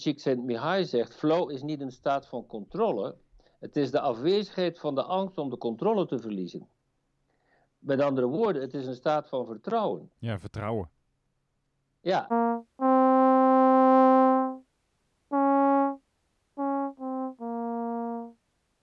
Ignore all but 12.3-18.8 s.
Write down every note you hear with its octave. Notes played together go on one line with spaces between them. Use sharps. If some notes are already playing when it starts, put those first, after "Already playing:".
Already playing: A#3
C4
C#4
C#4
C4
A#3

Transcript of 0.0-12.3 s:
Csikszentmihalyi zegt, flow is niet een staat van controle, het is de afwezigheid van de angst om de controle te verliezen. Met andere woorden, het is een staat van vertrouwen. Ja, vertrouwen. Ja,